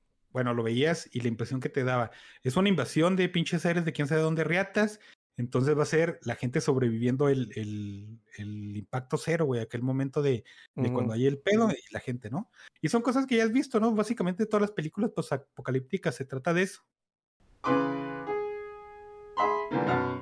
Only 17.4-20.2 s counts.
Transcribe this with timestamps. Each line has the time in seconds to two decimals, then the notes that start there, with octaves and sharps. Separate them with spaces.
17.64 C#3 E3 B4 C6 D6
18.27 G#4
19.37 G#4 E5 B5 C6
19.71 D3 E3 F3 G3 A#3
19.86 F#2 B2 F#5 A5 F6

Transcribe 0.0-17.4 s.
bueno, lo veías y la impresión que te daba, es una invasión de pinches seres de quién sabe dónde riatas, entonces va a ser la gente sobreviviendo el, el- el impacto cero, güey, aquel momento de, cuando hay el pedo y la gente, ¿no? Y son cosas que ya has visto, ¿no? Básicamente todas las películas apocalípticas se trata de eso.